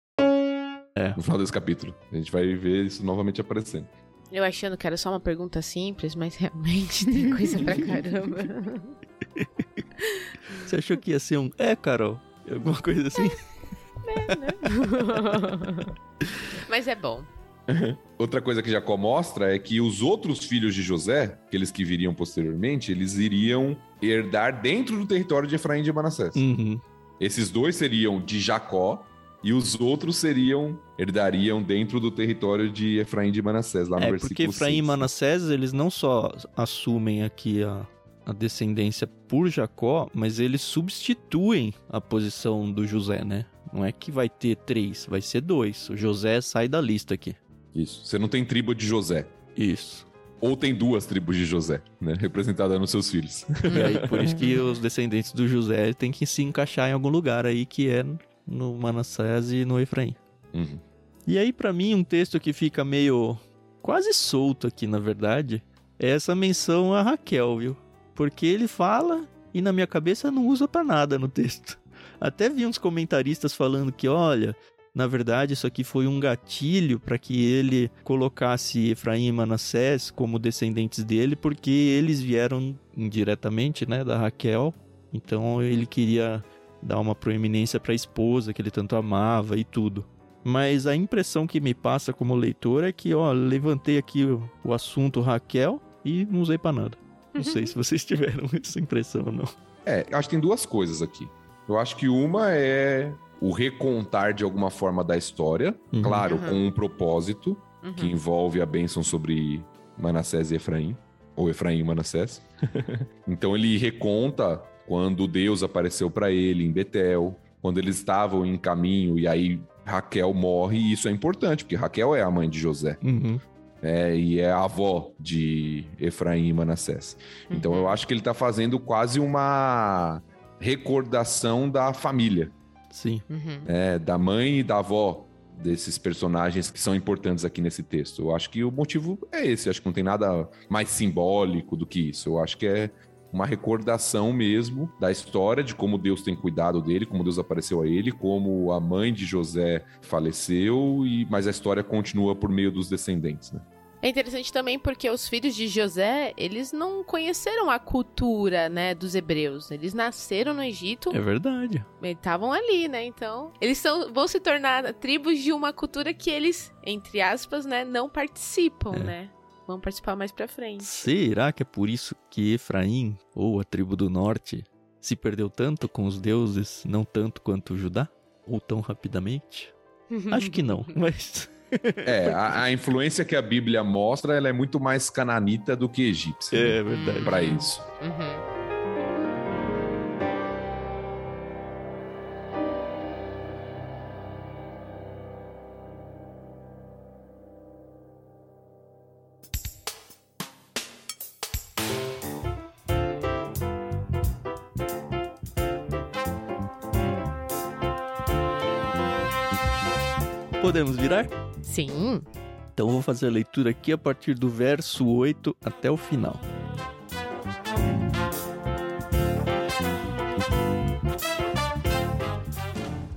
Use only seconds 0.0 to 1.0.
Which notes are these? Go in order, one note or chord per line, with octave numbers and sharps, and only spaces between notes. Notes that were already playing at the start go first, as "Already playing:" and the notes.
C#4